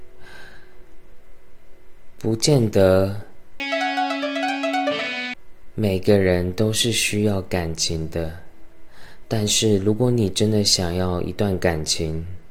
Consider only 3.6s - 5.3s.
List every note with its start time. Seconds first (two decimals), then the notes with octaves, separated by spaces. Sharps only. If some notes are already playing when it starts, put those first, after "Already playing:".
Already playing: C#4
3.72 E5
3.81 F#5
3.97 F#5
4.10 E5
4.22 D5
4.35 E5
4.43 F#5
4.48 G5
4.63 E5
4.73 F#5
4.87 A3 D5
4.99 B3 E5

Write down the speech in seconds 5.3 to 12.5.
每个人都是需要感情的。但是，如果你真的想要一段感情，